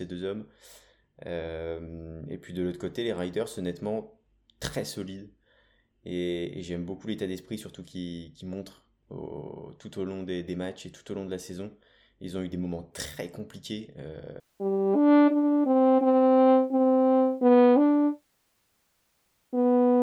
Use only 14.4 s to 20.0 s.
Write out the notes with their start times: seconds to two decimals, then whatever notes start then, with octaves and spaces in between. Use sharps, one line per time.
14.61 G3
14.95 D4
15.30 D4
15.66 C4
16.01 C4
16.72 C4
17.42 B3
17.77 D4
19.54 B3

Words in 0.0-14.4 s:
deux hommes. et puis de l'autre côté, les Riders, honnêtement, très solides. Et, j'aime beaucoup l'état d'esprit, surtout qui, qui montre tout au long des, matchs et tout au long de la saison. Ils ont eu des moments très compliqués.